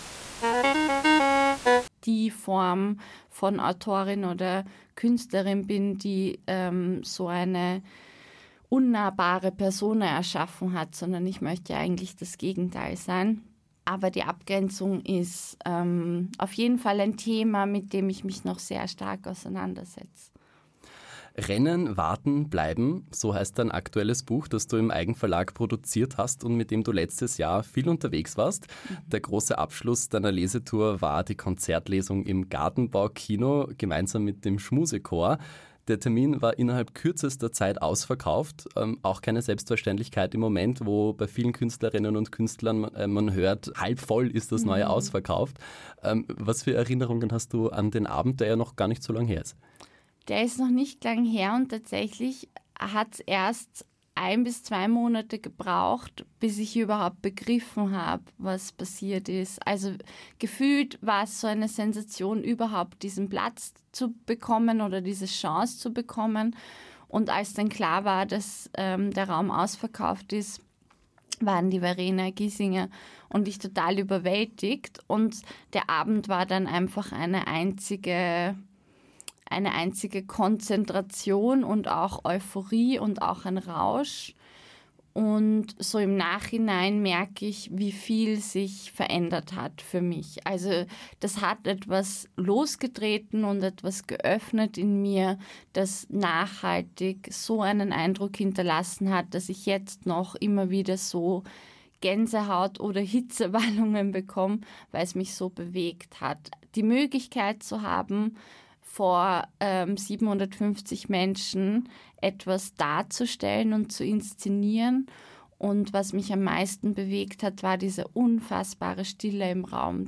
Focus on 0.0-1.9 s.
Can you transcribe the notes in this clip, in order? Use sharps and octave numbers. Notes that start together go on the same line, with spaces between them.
A#3
B3
C#4
D#4
C#4
D#4
C#4
B3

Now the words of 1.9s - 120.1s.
die Form von Autorin oder Künstlerin bin, die ähm, so eine unnahbare Persona erschaffen hat, sondern ich möchte eigentlich das Gegenteil sein. Aber die Abgrenzung ist ähm, auf jeden Fall ein Thema, mit dem ich mich noch sehr stark auseinandersetze. Rennen, warten, bleiben, so heißt dein aktuelles Buch, das du im Eigenverlag produziert hast und mit dem du letztes Jahr viel unterwegs warst. Mhm. Der große Abschluss deiner Lesetour war die Konzertlesung im Gartenbau-Kino gemeinsam mit dem Schmusechor. Der Termin war innerhalb kürzester Zeit ausverkauft. Ähm, auch keine Selbstverständlichkeit im Moment, wo bei vielen Künstlerinnen und Künstlern äh, man hört, halb voll ist das neue mhm. ausverkauft. Ähm, was für Erinnerungen hast du an den Abend, der ja noch gar nicht so lang her ist? Der ist noch nicht lang her und tatsächlich hat es erst ein bis zwei Monate gebraucht, bis ich überhaupt begriffen habe, was passiert ist. Also gefühlt war es so eine Sensation, überhaupt diesen Platz zu bekommen oder diese Chance zu bekommen. Und als dann klar war, dass ähm, der Raum ausverkauft ist, waren die Verena Giesinger und ich total überwältigt. Und der Abend war dann einfach eine einzige, eine einzige Konzentration und auch Euphorie und auch ein Rausch. Und so im Nachhinein merke ich, wie viel sich verändert hat für mich. Also das hat etwas losgetreten und etwas geöffnet in mir, das nachhaltig so einen Eindruck hinterlassen hat, dass ich jetzt noch immer wieder so Gänsehaut oder Hitzewallungen bekomme, weil es mich so bewegt hat. Die Möglichkeit zu haben, vor ähm, 750 Menschen etwas darzustellen und zu inszenieren. Und was mich am meisten bewegt hat, war diese unfassbare Stille im Raum.